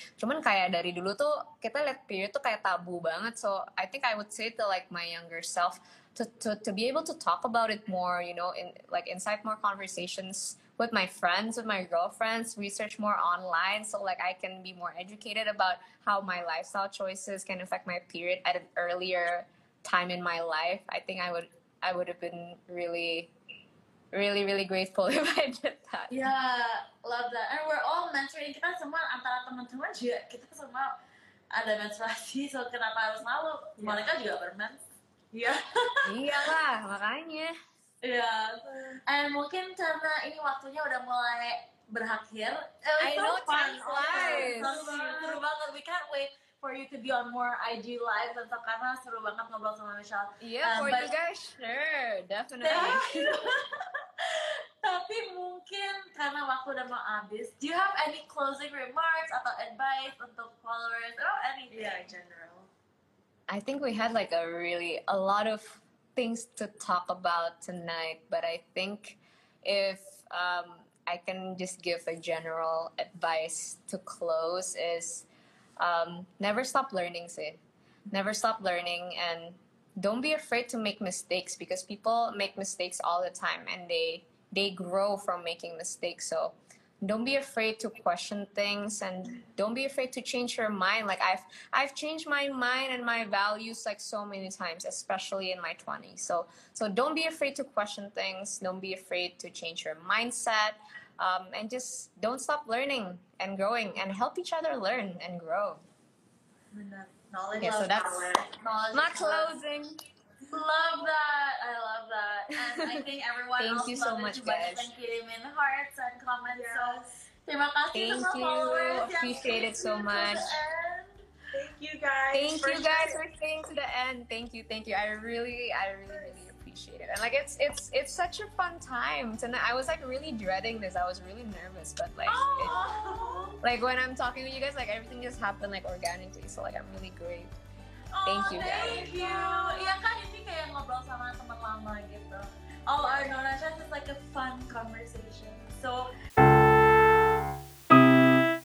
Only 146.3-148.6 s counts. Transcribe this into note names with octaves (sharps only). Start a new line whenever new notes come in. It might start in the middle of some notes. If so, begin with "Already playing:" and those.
C#2 A4
C3 E4 D#6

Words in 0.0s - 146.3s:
Cuman kayak dari dulu tuh kita lihat period tuh kayak tabu banget. So I think I would say to like my younger self to to to be able to talk about it more, you know, in like incite more conversations with my friends, with my girlfriends, research more online so like I can be more educated about how my lifestyle choices can affect my period at an earlier time in my life, I think I would I would have been really, really, really grateful if I did that. Yeah, love that. And we're all menstruating. Kita semua antara teman-teman juga kita semua ada menstruasi. So kenapa harus malu? Yeah. Monica juga bermens. Iya. Iyalah, makanya. Iya. And mungkin karena ini waktunya udah mulai berakhir. I so know, fun. time flies. Seru, banget. We can't wait for you to be on more IG live so, karena seru banget ngobrol sama Michelle. Yeah, Um, for but- you guys, sure, definitely. Tapi mungkin karena waktu udah mau habis, do you have any closing remarks atau advice untuk followers or anything? Yeah, in general. I think we had like a really a lot of things to talk about tonight, but I think if um, I can just give a general advice to close is um, never stop learning, say. Never stop learning and don't be afraid to make mistakes because people make mistakes all the time and they they grow from making mistakes. So don't be afraid to question things and don't be afraid to change your mind like i've i've changed my mind and my values like so many times especially in my 20s so so don't be afraid to question things don't be afraid to change your mindset um, and just don't stop learning and growing and help each other learn and grow Benar. Knowledge Okay, so that's- power. Knowledge not power. closing Love that. I love that. And I think everyone Thank else you so loved it much, too much guys. and kirimin hearts and comments. So Yes. terima kasih Thank you. followers yang Appreciate it so stay tuned to the much. Thank you guys. thank you guys sharing. for staying to the end thank you thank you i really i really really appreciate it and like it's it's it's such a fun time tonight i was like really dreading this i was really nervous but like it, like when i'm talking to you guys like everything just happened like organically so like i'm really great Thank Oh, you, guys. Thank you. Iya kan ini kayak ngobrol sama teman lama gitu. All our Nona is like a fun conversation. So